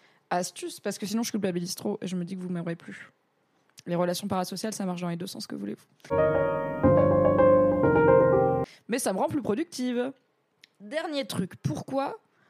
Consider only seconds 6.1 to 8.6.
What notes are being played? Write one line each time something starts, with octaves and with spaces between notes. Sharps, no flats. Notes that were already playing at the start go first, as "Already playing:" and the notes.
Already playing: G1 F2 D#3 A#4 C#5
D#5
C#5
G1 G2 F3 C5
C#5
C5
C#5
C5
C5
F1 F2 D#3 A#4
A#4
C5
A#4
G4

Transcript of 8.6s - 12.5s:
Mais ça me rend plus productive. Dernier truc, pourquoi